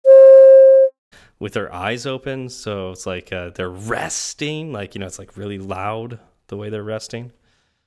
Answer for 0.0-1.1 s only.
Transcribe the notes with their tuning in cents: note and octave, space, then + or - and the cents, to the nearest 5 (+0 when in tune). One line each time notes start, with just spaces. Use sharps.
C5 +35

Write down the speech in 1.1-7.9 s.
with their eyes open. So it's like uh, they're resting, like you know, it's like really loud the way they're resting.